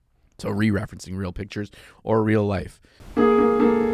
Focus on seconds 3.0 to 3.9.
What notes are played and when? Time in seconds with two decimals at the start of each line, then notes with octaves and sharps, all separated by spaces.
3.17 A#3 G#4
3.38 A#3
3.60 A#3 A4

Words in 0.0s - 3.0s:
So re-referencing real pictures or real life,